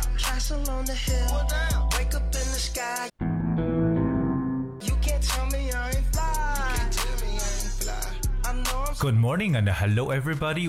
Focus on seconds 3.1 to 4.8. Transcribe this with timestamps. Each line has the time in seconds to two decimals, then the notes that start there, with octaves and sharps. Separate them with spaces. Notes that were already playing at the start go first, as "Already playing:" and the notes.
3.21 G#1 E2 G#2
3.40 A1 A2
3.58 A#1 A#2 E3
3.78 A1 A2
3.96 G#1 G#2 C3
4.15 F#1 F#2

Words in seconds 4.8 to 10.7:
You can't tell me I ain't fly. Good morning and hello everybody.